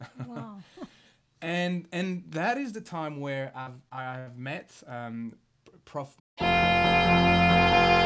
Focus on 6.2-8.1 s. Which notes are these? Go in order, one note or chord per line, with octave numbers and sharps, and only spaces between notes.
F1 F4
F1
F1
F2
F1
F1
F1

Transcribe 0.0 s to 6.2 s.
Wow. and and that is the time where I've I've met um, Prof.